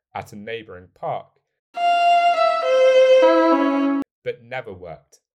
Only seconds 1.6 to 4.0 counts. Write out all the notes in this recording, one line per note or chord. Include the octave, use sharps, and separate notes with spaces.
F5
E5
C5
E4
C#4